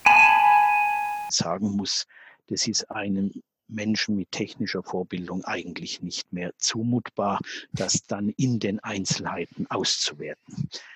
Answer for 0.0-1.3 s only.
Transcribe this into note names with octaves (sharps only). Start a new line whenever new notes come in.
G#5 A5 B5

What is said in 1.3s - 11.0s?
sagen muss, das ist einem Menschen mit technischer Vorbildung eigentlich nicht mehr zumutbar, das dann in den Einzelheiten auszuwerten.